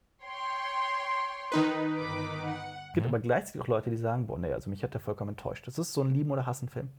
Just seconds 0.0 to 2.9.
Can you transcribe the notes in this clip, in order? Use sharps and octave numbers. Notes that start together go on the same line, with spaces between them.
C#5 G5 C6
D#3 D#4 B4
G1 B5 D6
F#5